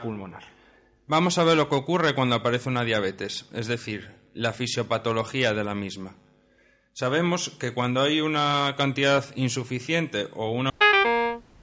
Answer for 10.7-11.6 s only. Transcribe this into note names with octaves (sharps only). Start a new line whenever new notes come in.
G#4
G4
A#3